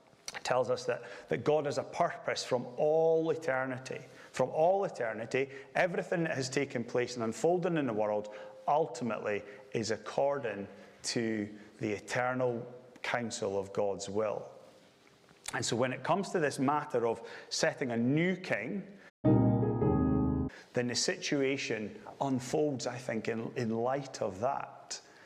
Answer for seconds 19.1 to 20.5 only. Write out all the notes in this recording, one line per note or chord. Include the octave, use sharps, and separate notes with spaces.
C2 A#2 G3 A#3 D#4
G#4
F1 D#2 D#3 G#3 G#4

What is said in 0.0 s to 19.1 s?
tells us that, that God has a purpose from all eternity. From all eternity, everything that has taken place and unfolding in the world ultimately is according to the eternal counsel of God's will. And so when it comes to this matter of setting a new king,